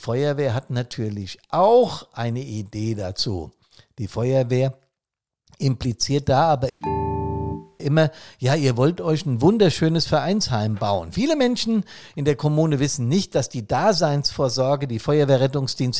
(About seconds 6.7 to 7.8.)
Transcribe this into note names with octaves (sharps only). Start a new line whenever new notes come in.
E2 A2 D3 G4 A5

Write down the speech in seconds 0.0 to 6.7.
Feuerwehr hat natürlich auch eine Idee dazu. Die Feuerwehr impliziert da aber